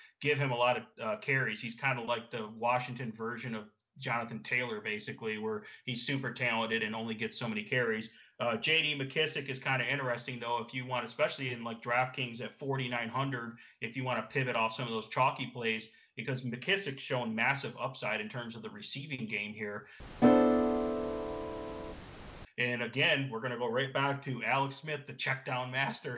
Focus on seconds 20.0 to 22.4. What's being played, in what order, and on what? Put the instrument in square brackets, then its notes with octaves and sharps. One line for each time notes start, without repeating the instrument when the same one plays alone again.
[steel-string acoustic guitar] B3 D4 E4 A4 C5